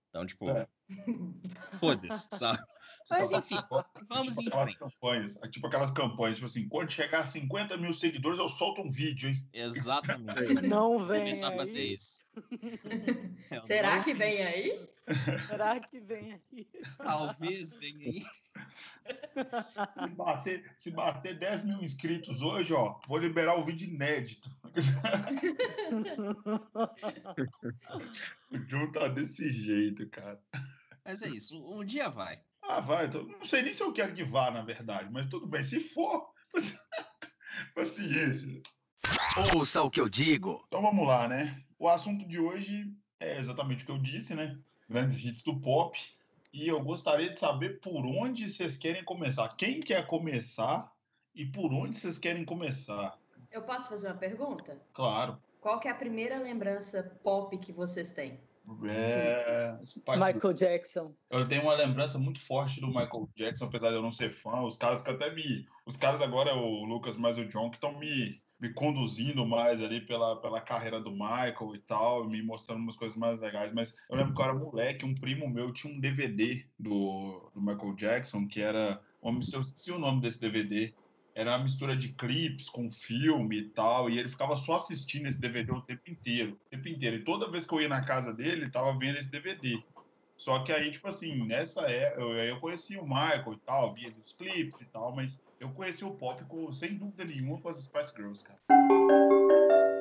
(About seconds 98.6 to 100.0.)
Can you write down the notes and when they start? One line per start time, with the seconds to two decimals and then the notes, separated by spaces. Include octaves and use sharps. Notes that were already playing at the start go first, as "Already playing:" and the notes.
98.70 C#4 F#5
98.90 G4 A5
99.09 C#4 D5
99.30 G4
99.49 E4 D5
99.69 B4 E5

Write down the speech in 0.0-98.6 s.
Então, tipo, É. foda-se, sabe? Você Mas enfim, vamos tipo em frente. campanhas, é tipo aquelas campanhas, tipo assim, quando chegar a 50 mil seguidores, eu solto um vídeo, hein? Exatamente. Não Vou vem começar a fazer isso. Eu Será não- que vem aí? Será que vem aí? Talvez venha aí. Se bater, se bater 10 mil inscritos hoje, ó, vou liberar o vídeo inédito. O John tá desse jeito, cara. Mas é isso, um dia vai. Ah, vai. não sei nem se eu quero que vá, na verdade, mas tudo bem. Se for, paciência. Ouça o que eu digo. Então vamos lá, né? O assunto de hoje é exatamente o que eu disse, né? Grandes hits do pop. E eu gostaria de saber por onde vocês querem começar. Quem quer começar e por onde vocês querem começar? Eu posso fazer uma pergunta? Claro. Qual que é a primeira lembrança pop que vocês têm? É... Michael Jackson. Eu tenho uma lembrança muito forte do Michael Jackson, apesar de eu não ser fã. Os caras que até me. Os caras agora, o Lucas mais o John, que estão me, me conduzindo mais ali pela, pela carreira do Michael e tal, me mostrando umas coisas mais legais. Mas eu lembro que eu era moleque, um primo meu tinha um DVD do, do Michael Jackson, que era. Uma mistura, eu esqueci o nome desse DVD. Era uma mistura de clipes com filme e tal, e ele ficava só assistindo esse DVD o tempo inteiro, o tempo inteiro. E toda vez que eu ia na casa dele, ele tava vendo esse DVD. Só que aí, tipo assim, nessa época, eu, eu conheci o Michael e tal, via os clipes e tal, mas eu conheci o pop com, sem dúvida nenhuma com as Spice Girls, cara.